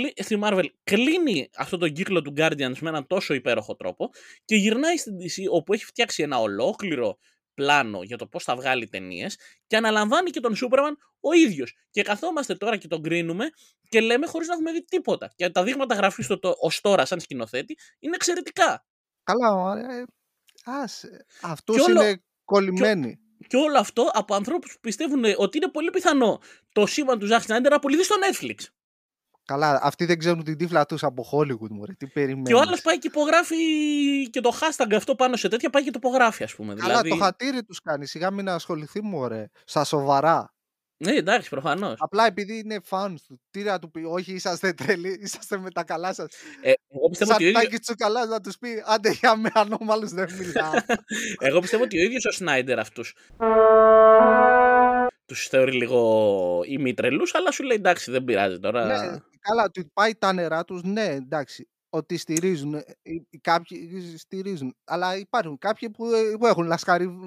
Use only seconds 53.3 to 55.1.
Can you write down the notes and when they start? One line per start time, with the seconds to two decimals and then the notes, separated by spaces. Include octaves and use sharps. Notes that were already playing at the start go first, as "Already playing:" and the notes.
53.42 A3
54.19 B3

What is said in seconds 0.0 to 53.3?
στη Marvel, κλείνει αυτό τον κύκλο του Guardians με έναν τόσο υπέροχο τρόπο και γυρνάει στην DC όπου έχει φτιάξει ένα ολόκληρο πλάνο για το πώς θα βγάλει ταινίες και αναλαμβάνει και τον Σούπερμαν ο ίδιος. Και καθόμαστε τώρα και τον κρίνουμε και λέμε χωρίς να έχουμε δει τίποτα. Και τα δείγματα γραφής του ως τώρα, σαν σκηνοθέτη, είναι εξαιρετικά. Καλά, ε, άσε. Αυτούς είναι κολλημένοι. Και, όλο αυτό από ανθρώπους που πιστεύουν ότι είναι πολύ πιθανό το σήμα του Ζαχ Σνάιντερ να απολυθεί στο Netflix. Καλά, αυτοί δεν ξέρουν την τύφλα τους από Hollywood, μωρέ. Τι περιμένεις; Και ο άλλος πάει και υπογράφει και το hashtag αυτό πάνω σε τέτοια πάει και το υπογράφει, ας πούμε. Καλά, δηλαδή... το χατήρι τους κάνει. Σιγά μην ασχοληθεί, μωρέ. Στα σοβαρά. Ναι, εντάξει, προφανώς. Απλά επειδή είναι φαν του. Τι να του πει, Όχι, είσαστε τρελοί, είσαστε με τα καλά σας. Ε, εγώ πιστεύω ότι. Σαν ίδιο... καλά να τους πει, άντε για με ανώμαλους δεν μιλάω. εγώ πιστεύω ότι ο ίδιος ο Σνάιντερ αυτούς